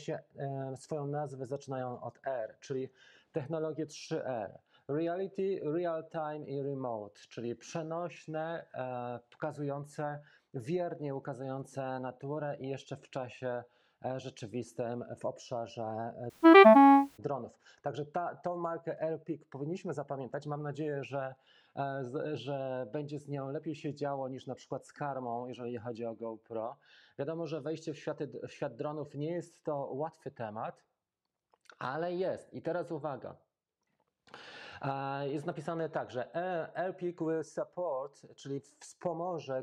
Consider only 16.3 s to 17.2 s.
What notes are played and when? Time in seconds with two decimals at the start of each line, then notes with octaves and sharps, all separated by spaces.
16.44 E4
16.55 G4
16.65 A3
16.75 C#4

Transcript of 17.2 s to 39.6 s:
dronów. Także ta, tą markę AirPeak powinniśmy zapamiętać. Mam nadzieję, że, e, że będzie z nią lepiej się działo niż na przykład z karmą, jeżeli chodzi o GoPro. Wiadomo, że wejście w, w świat dronów nie jest to łatwy temat, ale jest. I teraz uwaga. E, Jest napisane tak, że AirPeak will support, czyli wspomoże